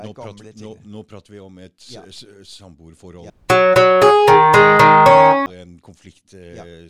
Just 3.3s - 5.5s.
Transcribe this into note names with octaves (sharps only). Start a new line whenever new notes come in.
F#3
F#3
G#4
D#3
G#3
D#3
C#4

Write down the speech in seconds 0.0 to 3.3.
Nå, gamle prater, tingene. nå prater vi om et Ja. samboerforhold,